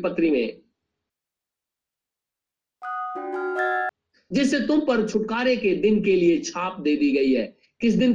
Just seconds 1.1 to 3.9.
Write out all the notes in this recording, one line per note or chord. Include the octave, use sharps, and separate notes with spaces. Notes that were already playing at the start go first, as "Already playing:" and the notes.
F#5 D#6 F#6
D4 F4 F#4 D5 G5
F#4 G#5 F6
D#5 F#5 E6 F6 G#6 A6